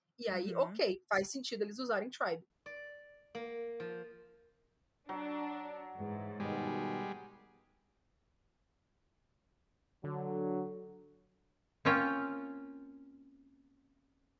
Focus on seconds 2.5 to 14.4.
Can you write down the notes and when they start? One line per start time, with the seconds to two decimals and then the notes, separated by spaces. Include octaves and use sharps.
2.66 D5
3.35 A#3
3.80 F3
5.09 F#3 D4
5.99 G#2 E3 G#3
6.40 B2 D#3 G3 G#3
10.04 D3 F#3
11.85 A#3 C4 C#4 F4 C#5 G5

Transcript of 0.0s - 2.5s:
E aí, Uhum. ok, faz sentido eles usarem tribe.